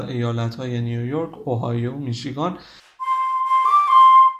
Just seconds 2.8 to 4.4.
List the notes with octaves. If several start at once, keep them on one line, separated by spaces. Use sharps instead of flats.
C6
C6
D6
C6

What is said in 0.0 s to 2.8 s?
ایالت های نیویورک، اوهایو، میشیگان